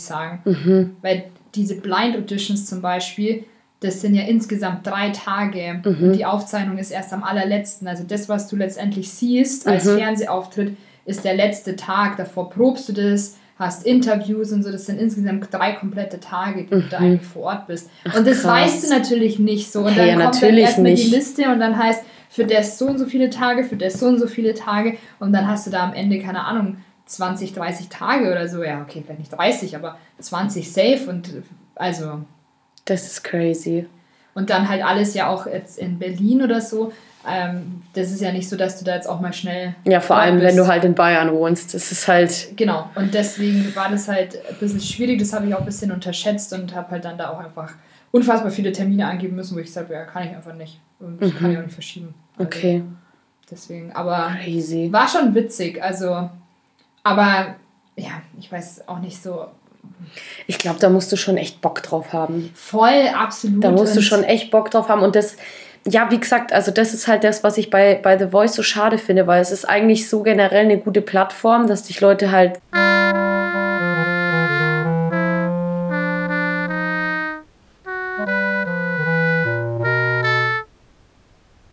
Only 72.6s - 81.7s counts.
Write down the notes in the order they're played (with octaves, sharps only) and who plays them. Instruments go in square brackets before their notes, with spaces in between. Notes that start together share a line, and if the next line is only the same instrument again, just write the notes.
[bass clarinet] G3 [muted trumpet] F4
[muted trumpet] F4
[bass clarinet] G3
F3
E3
F3
E3
D3
D#3
E3
[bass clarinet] F3 [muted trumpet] E4
[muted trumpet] D4
D4
D#4
F#4
[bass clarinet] G#3
[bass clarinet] G3 [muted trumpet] B4
[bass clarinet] F3 [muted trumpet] B4
[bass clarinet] D#3
E3
A#2
A#2
[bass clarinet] B2 [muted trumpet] A#4
[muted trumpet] A4